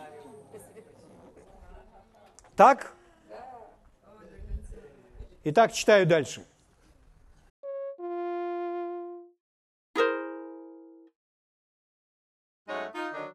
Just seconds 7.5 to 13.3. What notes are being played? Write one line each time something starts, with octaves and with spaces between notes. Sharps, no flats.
C#5
F4
E4 G#4 A#4 C5
F#2 G#3 A3 D#4 C#5 F#5
D#4 F4
D3 D#3 F#3 D4 D#4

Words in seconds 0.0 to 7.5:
Так? Итак, читаю дальше.